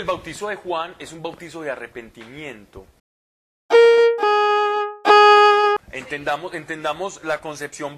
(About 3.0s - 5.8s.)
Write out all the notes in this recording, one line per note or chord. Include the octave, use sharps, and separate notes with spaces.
A#4
G#4
G#4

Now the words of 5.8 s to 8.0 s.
Entendamos, entendamos la concepción